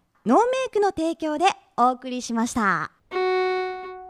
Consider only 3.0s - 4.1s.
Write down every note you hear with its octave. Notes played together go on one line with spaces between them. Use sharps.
F#4